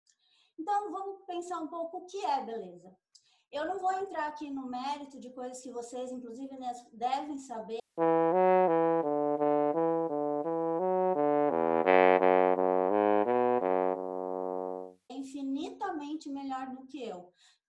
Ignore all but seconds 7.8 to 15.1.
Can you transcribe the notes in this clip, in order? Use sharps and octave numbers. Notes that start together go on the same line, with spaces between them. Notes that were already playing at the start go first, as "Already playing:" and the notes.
E3
F#3
E3
D3
D3
E3
D3
E3
F#3
D3
E2
F#2
F#2
F#2
G#2
B2
F#2
F#2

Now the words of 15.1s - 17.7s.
infinitamente melhor do que eu.